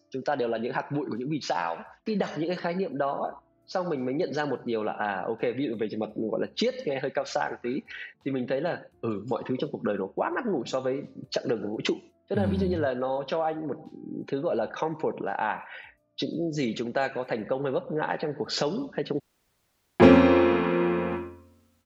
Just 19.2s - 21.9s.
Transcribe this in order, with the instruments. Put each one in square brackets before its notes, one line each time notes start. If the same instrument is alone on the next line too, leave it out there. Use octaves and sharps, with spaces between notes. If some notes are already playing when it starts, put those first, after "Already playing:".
[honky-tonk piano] F2 A3 A#3 C4 C#4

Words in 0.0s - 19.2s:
chúng ta đều là những hạt bụi của những vì sao. Khi đọc những cái khái niệm đó xong mình mới nhận ra một điều là à ok ví dụ về mặt gọi là triết nghe hơi cao sang tí thì mình thấy là ừ mọi thứ trong cuộc đời nó quá ngắn ngủi so với chặng đường của vũ trụ cho nên ví dụ như là nó cho anh một thứ gọi là comfort là à những gì chúng ta có thành công hay vấp ngã trong cuộc sống hay trong